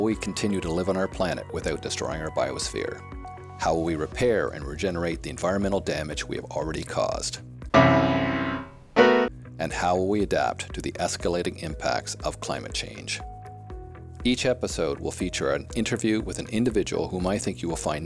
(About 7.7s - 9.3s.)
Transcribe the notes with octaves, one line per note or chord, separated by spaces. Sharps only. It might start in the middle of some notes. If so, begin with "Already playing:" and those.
C2 F#2 E3 E5 D6
A3 B3 F#4 A#4 B4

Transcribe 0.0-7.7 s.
we continue to live on our planet without destroying our biosphere? How will we repair and regenerate the environmental damage we have already caused?